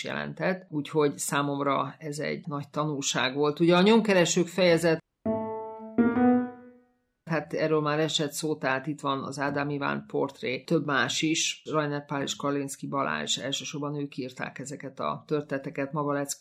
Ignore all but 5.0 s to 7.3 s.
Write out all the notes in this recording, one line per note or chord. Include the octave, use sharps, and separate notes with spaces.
A3
A#3
B3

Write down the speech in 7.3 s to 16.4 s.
hát erről már esett szó, tehát itt van az Ádám Iván portré, több más is, Rajner Pál és Kalinszki Balázs, elsősorban ők írták ezeket a történeteket, maga